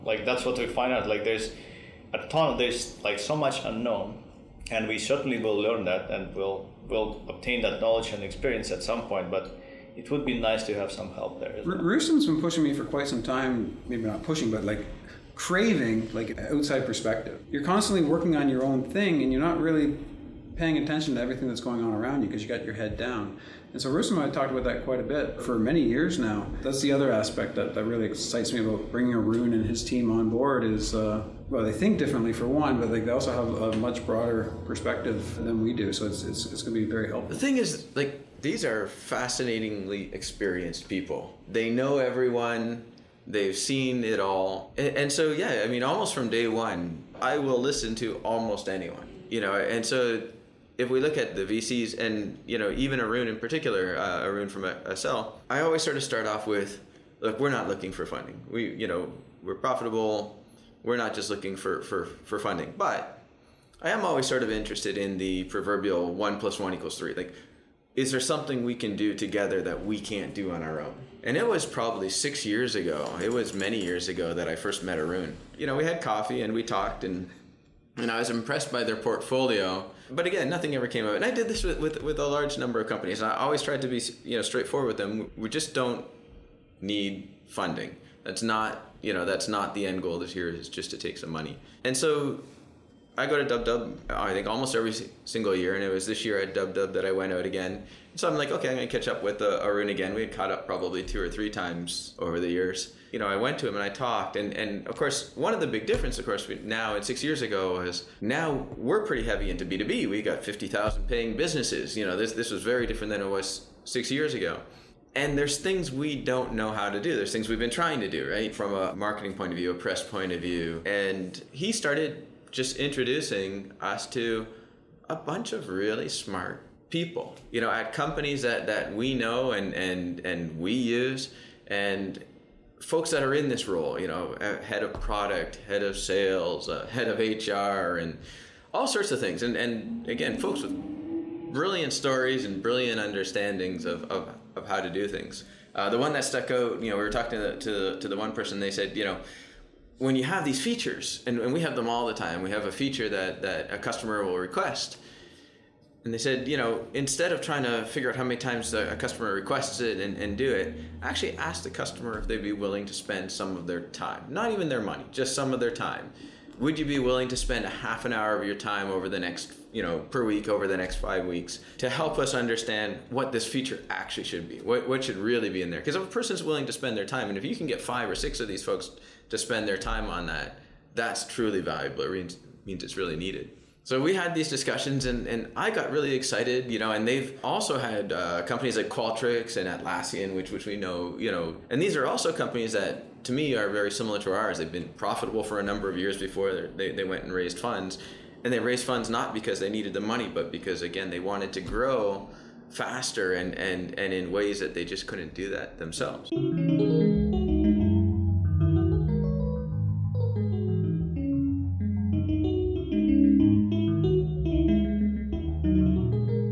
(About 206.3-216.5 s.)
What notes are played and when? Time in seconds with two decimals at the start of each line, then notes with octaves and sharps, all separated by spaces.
206.32 E4
206.36 C#3 F#4
206.52 E3
206.57 C#4
206.69 C#3 D#4
206.79 G#4
206.84 E3
206.90 A#4
207.00 G#3 G#4
207.16 C#2
207.33 C#2 F#4
207.48 C#2 D#4
207.64 G#3 D#4
207.80 F#2 E4
207.96 F#2
208.12 F#2
208.28 E2
208.45 D#3
208.60 D#3 E4
208.76 D#3 F#4
208.92 C#2 G#4
209.08 G#3 A#4
209.24 C#2 C#5
209.40 C#2 B4
209.56 D#3
209.72 G#2
209.88 G#2
210.04 G#2
210.15 B4
210.20 G#2 A#4
210.36 G#3 G#4
210.52 G#2 F#4
210.68 E3 F#4
210.84 E3 D#4
211.00 D#2
211.16 D#2 C#4
211.32 C#3
211.48 F#2
211.64 F#2
211.80 G#3
211.96 F#2
212.13 C#3 D#4
212.28 C#2 D#4
212.44 C#2 F#4
212.61 C#2
212.76 C#3 E4
212.92 G#3 D#4
213.08 C#2 C#4
213.24 G#3
213.40 G#2 D#4
213.56 G#2
213.72 G#2 E4
213.88 D#3
214.04 C#2 F#4
214.21 C#2
214.36 C#2
214.45 E4
214.52 C#2 D#4
214.68 G#3 E4
214.85 G#3
215.01 G#3
215.16 G#3
215.33 D#2 E4
215.48 D#2
215.64 F#3 D#4
215.75 D#4
215.80 C#3
215.86 E4
215.96 A#2 F#4
216.12 G#3 G#4
216.28 G#3 A#4